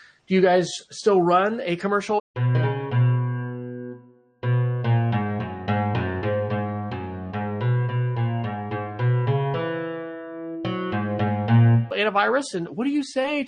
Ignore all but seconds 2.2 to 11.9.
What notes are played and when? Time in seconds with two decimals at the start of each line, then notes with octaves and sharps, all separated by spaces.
2.36 B2
2.55 D#3
2.63 C#3
2.91 B2
4.43 B2
4.84 A#2
5.12 G#2
5.40 F#2
5.68 G#2
5.95 F#2
6.23 G#2
6.50 G#2
6.92 F#2
7.33 G#2
7.61 B2
7.89 B2
8.16 A#2
8.44 G#2
8.71 G#2
8.99 B2
9.27 C#3
9.54 E3
10.65 F#3
10.92 G#2
11.19 G#2
11.48 A#2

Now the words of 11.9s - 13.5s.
antivirus? And what do you say